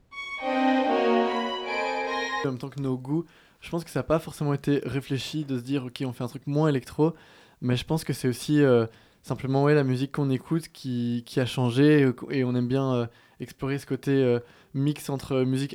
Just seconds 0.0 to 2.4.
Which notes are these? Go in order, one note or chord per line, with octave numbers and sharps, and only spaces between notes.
C#6
C4 D4 B4 C5 D#5 G5
A#3 F#4 A#4 C#5 D#5
B5
C4 A4 C5 D#5 G#5 D7
A#4 G#5 C6 A#6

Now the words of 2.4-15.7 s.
en même temps que nos goûts. Je pense que ça n'a pas forcément été réfléchi de se dire, ok, on fait un truc moins électro, mais je pense que c'est aussi euh, simplement ouais, la musique qu'on écoute qui, qui a changé et, on aime bien euh, explorer ce côté euh, mix entre musique